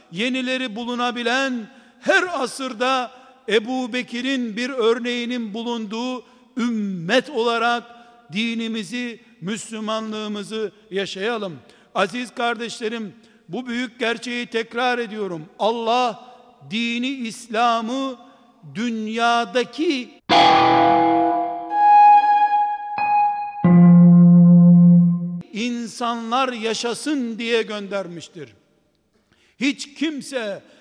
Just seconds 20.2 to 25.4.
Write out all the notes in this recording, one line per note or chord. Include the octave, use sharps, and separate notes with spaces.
E4 B4 F5 G5 G#5
G#5
G#5
F3